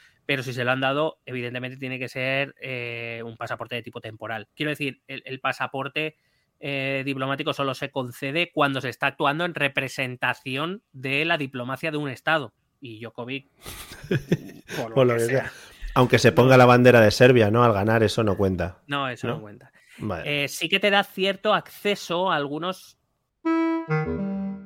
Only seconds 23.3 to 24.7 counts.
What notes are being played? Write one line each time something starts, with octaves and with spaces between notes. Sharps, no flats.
E4
D#3
E2
G3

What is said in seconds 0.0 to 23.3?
pero si se lo han dado, evidentemente tiene que ser eh, un pasaporte de tipo temporal. Quiero decir, el, el pasaporte eh, diplomático solo se concede cuando se está actuando en representación de la diplomacia de un Estado. Y Djokovic, por lo, Por lo que que sea. sea. Aunque se ponga la bandera de Serbia, ¿no? Al ganar, eso no cuenta. No, eso no, ¿No? cuenta. Vale. Eh, sí que te da cierto acceso a algunos,